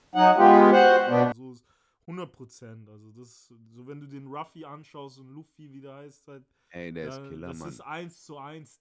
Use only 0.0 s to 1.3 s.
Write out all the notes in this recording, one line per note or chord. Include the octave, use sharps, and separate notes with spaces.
F#3 D#4 F#5
G#3 B3 F4 G4
F#4 C5 F#5
B2 B3 D4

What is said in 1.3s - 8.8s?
So ist 100 Prozent. Also, das, so wenn du den Ruffy anschaust und Luffy, wie der heißt, halt, Ey, der ist Ja, Killer, das Mann. ist eins zu eins